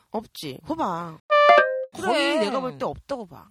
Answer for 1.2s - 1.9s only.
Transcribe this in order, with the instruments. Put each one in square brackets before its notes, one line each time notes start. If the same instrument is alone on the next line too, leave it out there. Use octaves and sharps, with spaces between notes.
[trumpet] D5
[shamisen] F5
C5 D#5